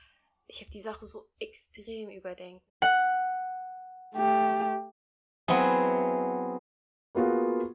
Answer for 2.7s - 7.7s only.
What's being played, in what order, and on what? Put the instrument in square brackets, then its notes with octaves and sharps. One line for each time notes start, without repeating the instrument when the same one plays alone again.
[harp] F#5
[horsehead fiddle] A3 G4
[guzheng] F#3 B3 C4 E4 G#4
[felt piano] A#3 B3 F4 F#4 G#4